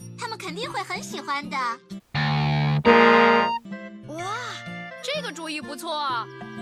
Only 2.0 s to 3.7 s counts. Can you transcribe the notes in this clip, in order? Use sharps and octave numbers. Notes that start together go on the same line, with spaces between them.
D2
A#2 F3 G#3 A#3 A#5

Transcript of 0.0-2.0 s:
他们肯定会很喜欢的。